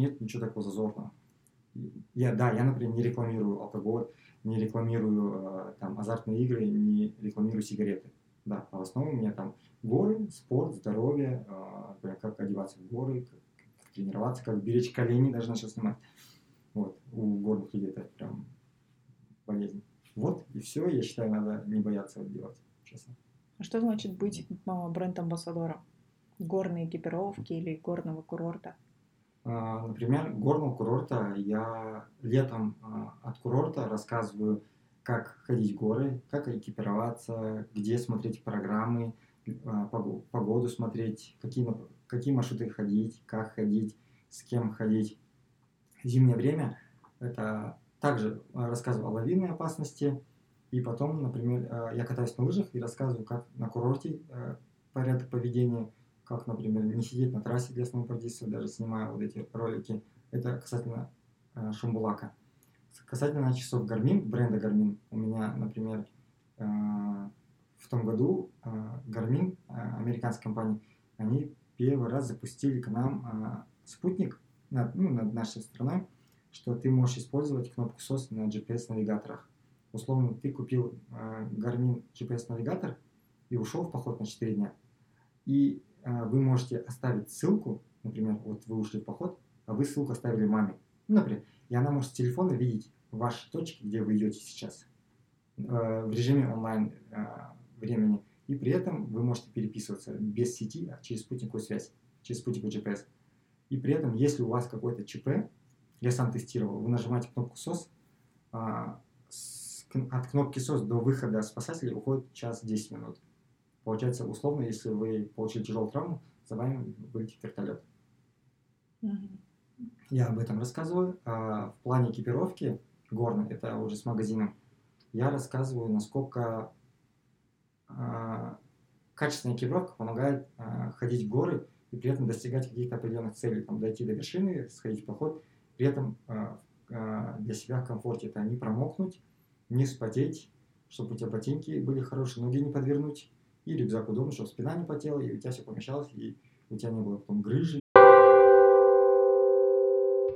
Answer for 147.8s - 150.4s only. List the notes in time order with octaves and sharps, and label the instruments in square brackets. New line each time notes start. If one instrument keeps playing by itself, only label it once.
[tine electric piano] G4 B4 C5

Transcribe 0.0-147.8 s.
нет ничего такого зазорного я, да, я, например, не рекламирую алкоголь, не рекламирую э, там азартные игры, не рекламирую сигареты. Да, а в основном у меня там горы, спорт, здоровье, э, например, как одеваться в горы, как, как тренироваться, как беречь колени, даже начал снимать. Вот, у горных людей это прям болезнь. Вот, и все, я считаю, надо не бояться это делать, честно. А что значит быть а, бренд-амбассадором? Горной экипировки или горного курорта? А, например, горного курорта. Я летом а, от курорта рассказываю, как ходить в горы, как экипироваться, где смотреть программы, а, погоду смотреть, какие, какие маршруты ходить, как ходить, с кем ходить. Зимнее время это также рассказываю о лавинной опасности, и потом, например, я катаюсь на лыжах и рассказываю, как на курорте порядок поведения– как, например, не сидеть на трассе для сноубордистов, даже снимая вот эти ролики. Это касательно э, Шамбулака. Касательно часов Garmin, бренда Garmin, у меня, например, э, в том году э, Garmin, э, американская компания, они первый раз запустили к нам э, спутник над, ну, над нашей страной, что ты можешь использовать кнопку SOS на GPS-навигаторах. Условно, ты купил э, Garmin GPS-навигатор и ушел в поход на 4 дня. И вы можете оставить ссылку, например, вот вы ушли в поход, а вы ссылку оставили маме, ну, например, и она может с телефона видеть ваши точки, где вы идете сейчас, э, в режиме онлайн э, времени, и при этом вы можете переписываться без сети, а через спутниковую связь, через спутниковый GPS. И при этом, если у вас какой-то ЧП, я сам тестировал, вы нажимаете кнопку SOS, а, от кнопки SOS до выхода спасателей уходит час 10 минут. Получается, условно, если вы получили тяжелую травму, за вами вылетит вертолет. Mm-hmm. Я об этом рассказываю. А в плане экипировки горной, это уже с магазином, я рассказываю, насколько а, качественная экипировка помогает а, ходить в горы и при этом достигать каких-то определенных целей, там, дойти до вершины, сходить в поход. При этом а, а, для себя в комфорте. Это не промокнуть, не спотеть, чтобы у тебя ботинки были хорошие, ноги не подвернуть, и рюкзак удобный, чтобы спина не потела, и у тебя все помещалось, и у тебя не было потом грыжи,